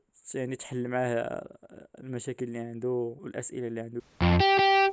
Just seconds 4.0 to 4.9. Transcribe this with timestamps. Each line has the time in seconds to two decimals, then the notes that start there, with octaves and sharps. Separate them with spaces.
4.22 F2
4.40 G4
4.59 G4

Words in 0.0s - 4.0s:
يعني تحل معاه المشاكل اللي عنده والأسئلة اللي عنده.